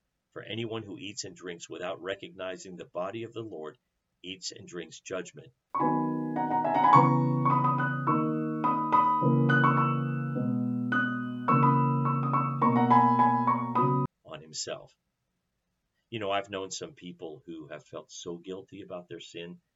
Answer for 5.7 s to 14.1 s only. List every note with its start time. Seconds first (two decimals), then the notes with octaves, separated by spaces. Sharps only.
5.75 C#6
5.80 D#3 F#3 B3 G#5 B5
6.36 F#5 A#5
6.50 F#5 A#5
6.64 E5 G#5
6.74 F#5 A#5
6.84 G#5 B5
6.93 C#3 E3 B3 A#5 C#6
7.45 C#6
7.50 B5 D#6
7.64 B5 D#6
7.78 D#6 F#6
8.07 D#3 A#3 C#6 E6
8.64 B5 D#6
8.92 B5 D#6
9.21 C#3 E3 A#3
9.49 D#6 F#6
9.64 C#6 E6
9.77 C#6 E6
10.35 B2 G#3 B3
10.92 D#6 F#6
11.48 C#3 E3 A#3 C#6 E6
11.63 B5 D#6
12.05 C#6 E6
12.23 D#6
12.33 C#6 E6
12.62 B2 A#3 A#5 C#6
12.76 F#5 A#5
12.90 G#5 B5
13.19 G#5 B5
13.47 A#5 C#6
13.75 C#3 F#3 B3 B5 D#6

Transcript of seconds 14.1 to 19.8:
on himself. You know, I've known some people who have felt so guilty about their sin